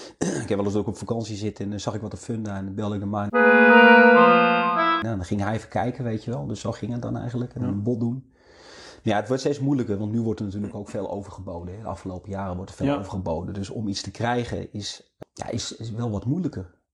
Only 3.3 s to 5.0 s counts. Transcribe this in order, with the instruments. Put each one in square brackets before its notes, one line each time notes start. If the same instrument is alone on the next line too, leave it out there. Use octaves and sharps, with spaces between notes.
[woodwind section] A3 A#3 B4 [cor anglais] G#4
[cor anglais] A#4
F3
E4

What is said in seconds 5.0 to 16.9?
Nou, dan ging hij even kijken, weet je wel. Dus zo ging het dan eigenlijk. En dan een bod doen. Ja, het wordt steeds moeilijker, want nu wordt er natuurlijk ook veel overgeboden. Hè. De afgelopen jaren wordt er veel Ja. overgeboden. Dus om iets te krijgen is, ja, is, is wel wat moeilijker.